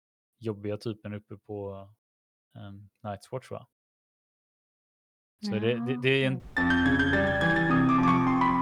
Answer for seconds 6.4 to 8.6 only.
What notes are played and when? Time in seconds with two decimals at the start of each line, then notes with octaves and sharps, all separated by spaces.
6.57 F2 A6
6.70 G6
6.85 C#3 G#6
6.99 G6
7.13 G3 A6
7.27 G#6
7.41 E3 G#6
7.56 A6
7.69 C3 D#6
7.89 D6
7.98 F3
8.03 D6
8.08 C#6
8.26 C4 C6
8.41 B5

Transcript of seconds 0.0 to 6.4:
jobbiga typen uppe på um, Night's Watch va? Så det, det, det är en Ja.